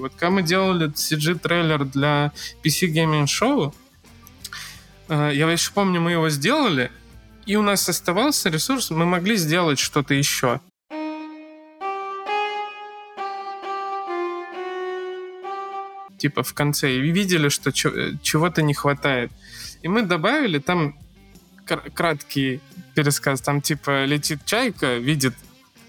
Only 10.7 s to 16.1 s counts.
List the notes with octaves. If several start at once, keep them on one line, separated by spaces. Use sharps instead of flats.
D#4
G4
G#4
G4
G4
F4
F#4
G4